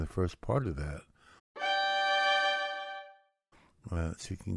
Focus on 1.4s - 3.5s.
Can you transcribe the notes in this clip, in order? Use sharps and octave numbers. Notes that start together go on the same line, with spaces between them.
D5 G5